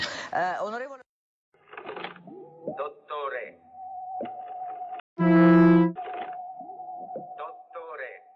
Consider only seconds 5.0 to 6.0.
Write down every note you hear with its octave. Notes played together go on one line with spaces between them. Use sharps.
F3 E4